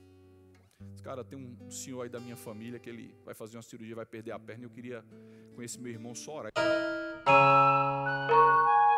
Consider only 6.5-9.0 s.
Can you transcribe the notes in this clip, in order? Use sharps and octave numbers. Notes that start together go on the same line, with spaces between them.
E4 A#4 D#5
C#3 C#5 A#5 E6 D#7
F#6
A#4 A#5 C#6
G#5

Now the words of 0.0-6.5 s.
Disse, cara, tem um senhor aí da minha família que ele vai fazer uma cirurgia, vai perder a perna. E eu queria esse meu irmão só orar.